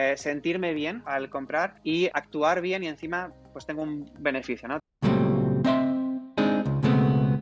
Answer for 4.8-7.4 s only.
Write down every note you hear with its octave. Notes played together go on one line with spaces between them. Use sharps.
C#2 A#2 F#3 G3 A3 C4
C4 D#5 E5 C6
G#3 C4 D4 D#4 G#4
C#2
C#2 B2 G#3 A3 B3 C4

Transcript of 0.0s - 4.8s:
sentirme bien al comprar y actuar bien y encima pues tengo un beneficio, ¿no?